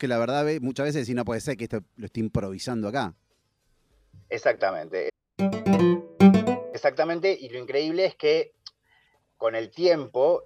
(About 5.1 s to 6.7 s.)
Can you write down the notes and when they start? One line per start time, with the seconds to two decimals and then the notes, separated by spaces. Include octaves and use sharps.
5.39 G3
5.52 A3
5.66 G3
5.73 E3
5.79 F3
6.20 G3
6.34 A3
6.47 B3